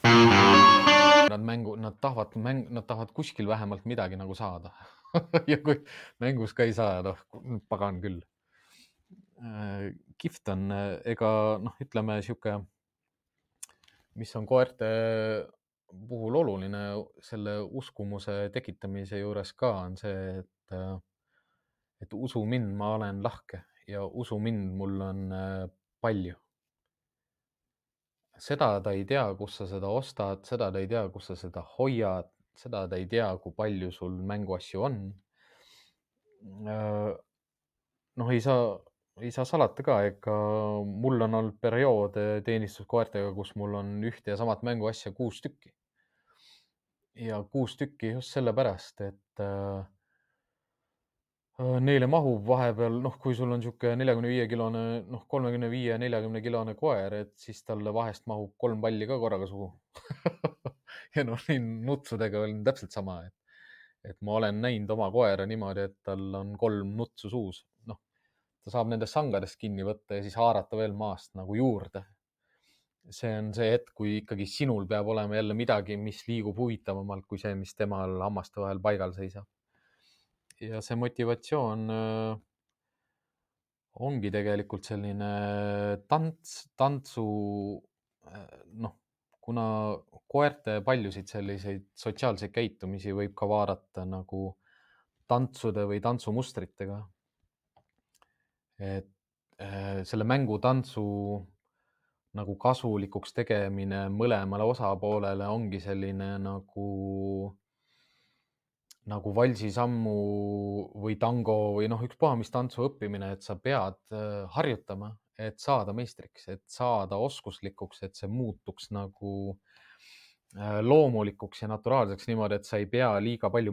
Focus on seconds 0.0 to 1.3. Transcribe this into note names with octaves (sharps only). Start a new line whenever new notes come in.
A#2
G2
C#5
D4